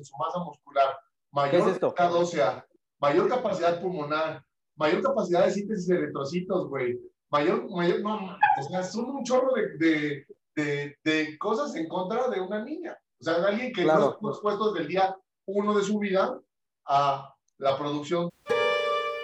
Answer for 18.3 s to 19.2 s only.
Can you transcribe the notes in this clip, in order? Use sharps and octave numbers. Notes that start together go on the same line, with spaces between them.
G#4 A#4 B4 D5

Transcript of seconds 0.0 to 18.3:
en su masa muscular, mayor densidad ósea, mayor capacidad pulmonar, mayor capacidad de síntesis de eritrocitos, güey. Mayor, mayor, no, o sea, son un chorro de, de, de, cosas en contra de una niña. O sea, alguien que no estuvo expuesto desde el día uno de su vida a la producción